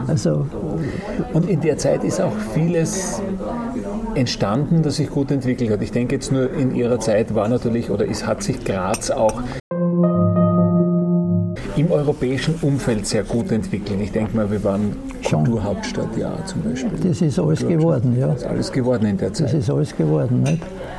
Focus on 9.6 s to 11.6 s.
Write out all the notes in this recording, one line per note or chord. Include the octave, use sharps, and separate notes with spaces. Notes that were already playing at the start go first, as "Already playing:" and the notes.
F3 C5
F3
D#5
G#2
F3 D#5
F3
F3
F3
G#2